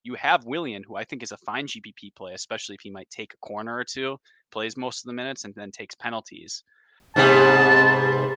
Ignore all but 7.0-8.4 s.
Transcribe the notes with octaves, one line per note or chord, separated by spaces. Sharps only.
G#2 C3 B3 A5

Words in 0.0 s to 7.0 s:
You have Willian, who I think is a fine GPP play, especially if he might take a corner or two, plays most of the minutes, and then takes penalties.